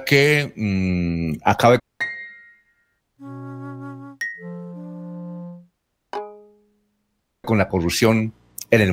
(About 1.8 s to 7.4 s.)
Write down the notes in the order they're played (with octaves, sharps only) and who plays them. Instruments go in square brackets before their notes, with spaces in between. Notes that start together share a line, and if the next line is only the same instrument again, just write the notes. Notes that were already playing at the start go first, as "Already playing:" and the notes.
[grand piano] A#6 C7
[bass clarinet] B2 [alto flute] C#4
[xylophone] A#6 B6
[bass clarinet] F3 [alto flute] A4
[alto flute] D4
[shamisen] G#3 G#4 B5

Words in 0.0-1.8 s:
que mm, acabe